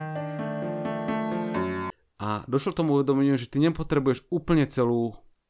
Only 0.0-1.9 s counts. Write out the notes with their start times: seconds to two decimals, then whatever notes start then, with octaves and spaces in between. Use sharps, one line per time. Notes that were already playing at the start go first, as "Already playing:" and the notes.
Already playing: D#3
0.16 D4
0.39 A3
0.62 F3
0.85 A3
1.08 A3
1.31 F3
1.54 F#2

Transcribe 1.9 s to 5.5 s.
a došlo tomu uvedomeniu, že ty nepotrebuješ úplne celú